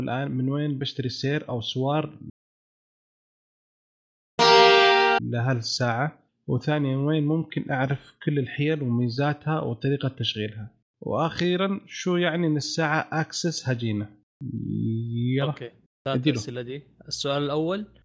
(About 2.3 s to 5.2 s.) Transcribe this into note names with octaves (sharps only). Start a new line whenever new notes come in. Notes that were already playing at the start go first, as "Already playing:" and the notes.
A#3 G4 F5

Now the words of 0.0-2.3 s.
الآن من وين بشتري سير أو سوار